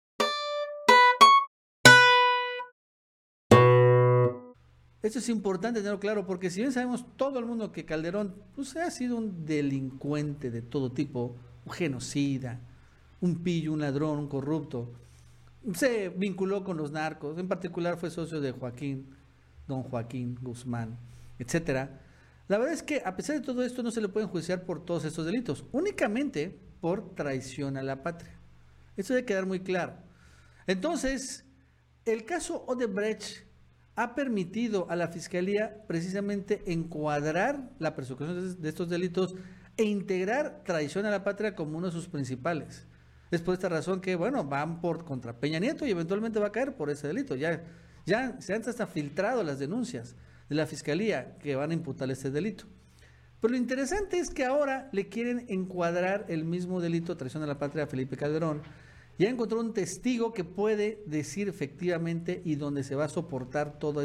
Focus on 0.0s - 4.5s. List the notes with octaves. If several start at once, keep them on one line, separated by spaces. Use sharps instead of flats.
D5
B4
C#6
B4
B2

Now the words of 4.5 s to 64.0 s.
Esto es importante tenerlo claro, porque si bien sabemos todo el mundo que Calderón pues, ha sido un delincuente de todo tipo, un genocida, un pillo, un ladrón, un corrupto, se vinculó con los narcos, en particular fue socio de Joaquín, don Joaquín Guzmán, etcétera. La verdad es que a pesar de todo esto no se le pueden juiciar por todos estos delitos, únicamente por traición a la patria. Eso debe quedar muy claro. Entonces, el caso Odebrecht ha permitido a la Fiscalía precisamente encuadrar la persecución de estos delitos e integrar traición a la patria como uno de sus principales. Es por esta razón que, bueno, van por contra Peña Nieto y eventualmente va a caer por ese delito. Ya, ya se han hasta filtrado las denuncias de la Fiscalía que van a imputar este delito. Pero lo interesante es que ahora le quieren encuadrar el mismo delito, traición a la patria, a Felipe Calderón, ya encontró un testigo que puede decir efectivamente y donde se va a soportar toda